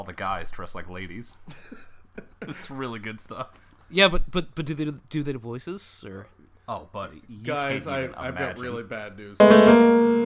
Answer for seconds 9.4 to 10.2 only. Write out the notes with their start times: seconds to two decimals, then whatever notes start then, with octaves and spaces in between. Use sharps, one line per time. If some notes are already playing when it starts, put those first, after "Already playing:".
Already playing: G#3 A3 B3
9.50 A3
9.67 A#3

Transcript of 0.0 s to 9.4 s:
the guys dress like ladies. it's really good stuff. Yeah, but but but do they do they do voices or? Oh, buddy, you Guys, can't I, even I've got really bad news.